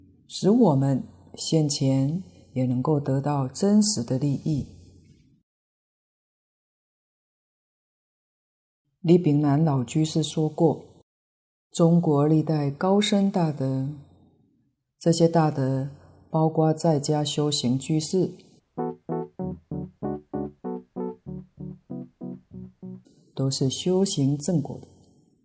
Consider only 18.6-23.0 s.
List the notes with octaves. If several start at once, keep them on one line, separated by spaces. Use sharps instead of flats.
E3 B3 F#4 A4
E3 B3 F#4 A4
E2 D3 F#3
E2 D3 F#3
C#2 C#3 G#3 D4 F#4
C#2 C#3 G#3 D4 F#4
F#3 B3 F#4 A4
F#3 B3 F#4 A4
D2 D3 F#3
D2 D3 F#3
C#3 F#3 B3 E4
C#3 F#3 B3 E4
E2 B2 F#3
B2 F#3